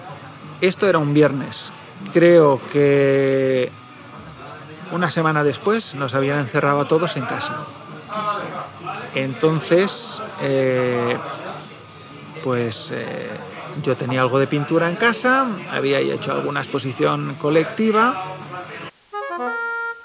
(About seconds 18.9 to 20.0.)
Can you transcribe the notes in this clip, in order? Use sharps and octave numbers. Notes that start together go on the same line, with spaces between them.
G#4
C#5
F4
B3
A#4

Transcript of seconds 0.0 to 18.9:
Esto era un viernes. Creo que una semana después nos habían encerrado a todos en casa. Entonces, eh, pues eh, yo tenía algo de pintura en casa, había hecho alguna exposición colectiva